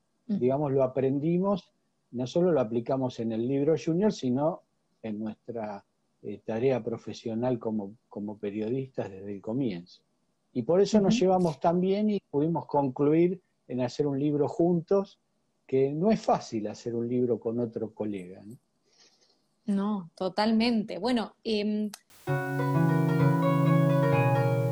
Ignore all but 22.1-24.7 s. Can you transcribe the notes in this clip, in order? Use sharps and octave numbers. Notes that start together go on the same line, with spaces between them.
C#3 F#4
B4
E3
A#4
A#4
C#3 B4
C#5
E3 C#5
B4
A#4
B2 G#4
A#4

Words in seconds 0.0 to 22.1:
mm. digamos, lo aprendimos, no solo lo aplicamos en el libro junior, sino en nuestra eh, tarea profesional como, como, periodistas desde el comienzo. Y por eso nos llevamos tan bien y pudimos concluir en hacer un libro juntos, que no es fácil hacer un libro con otro colega. ¿no? No, totalmente. Bueno, em,